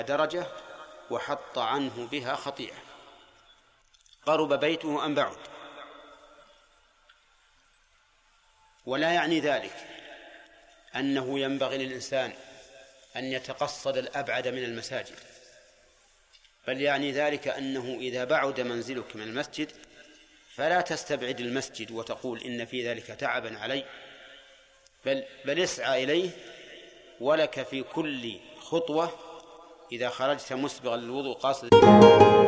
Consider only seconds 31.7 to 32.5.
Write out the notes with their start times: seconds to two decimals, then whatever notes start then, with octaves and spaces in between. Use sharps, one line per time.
31.72 A#4
31.82 A#2 F3 G#3 G#4
32.01 A#4
32.20 G#4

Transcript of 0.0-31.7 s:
درجة وحط عنه بها خطيئة. قرب بيته أم بعد؟ ولا يعني ذلك أنه ينبغي للإنسان أن يتقصد الأبعد من المساجد. بل يعني ذلك أنه إذا بعد منزلك من المسجد فلا تستبعد المسجد وتقول إن في ذلك تعبا علي بل بل اسعى إليه ولك في كل خطوة إذا خرجت مسبغا للوضوء قاصدا